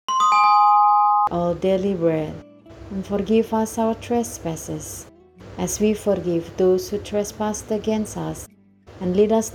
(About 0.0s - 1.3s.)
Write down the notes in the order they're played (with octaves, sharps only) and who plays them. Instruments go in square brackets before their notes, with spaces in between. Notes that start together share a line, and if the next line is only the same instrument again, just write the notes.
[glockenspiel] C6
D#6
G#5
G#5